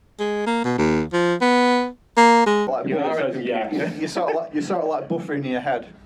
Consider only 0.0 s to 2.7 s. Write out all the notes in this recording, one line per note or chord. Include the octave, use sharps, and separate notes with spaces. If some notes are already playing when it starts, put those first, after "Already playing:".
G#3
A#3
B2
D#2
F3
B3
A#3
G#3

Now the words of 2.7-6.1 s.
of like Yeah, it buffering- you're sort of like you're sort of like buffering in your head